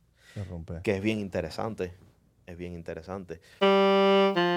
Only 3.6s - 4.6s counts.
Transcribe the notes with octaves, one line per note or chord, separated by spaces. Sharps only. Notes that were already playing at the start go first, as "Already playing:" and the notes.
G3
F3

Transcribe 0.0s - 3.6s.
Se rompe. que es bien interesante, es bien interesante.